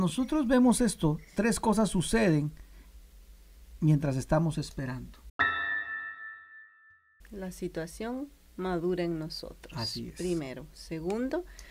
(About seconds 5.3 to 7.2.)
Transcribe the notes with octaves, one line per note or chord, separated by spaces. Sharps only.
E6 A6 A#6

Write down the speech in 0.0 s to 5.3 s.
nosotros vemos esto, tres cosas suceden mientras estamos esperando.